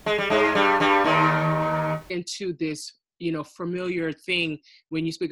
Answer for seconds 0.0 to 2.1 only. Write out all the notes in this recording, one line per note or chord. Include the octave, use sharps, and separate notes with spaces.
G#3
G3
G#2 G#3
G2 G3
G2 G3
D#2 D#3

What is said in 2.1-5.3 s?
into this, you know, familiar thing when you speak